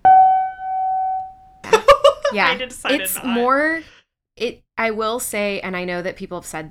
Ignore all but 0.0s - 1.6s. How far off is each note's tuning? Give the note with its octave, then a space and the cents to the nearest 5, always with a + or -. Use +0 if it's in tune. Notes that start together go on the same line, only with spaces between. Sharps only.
F#5 +35